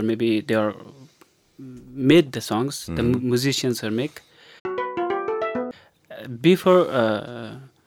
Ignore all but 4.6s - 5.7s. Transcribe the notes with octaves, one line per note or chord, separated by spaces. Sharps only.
F#4
B4
F4
G4
A4
E5
B3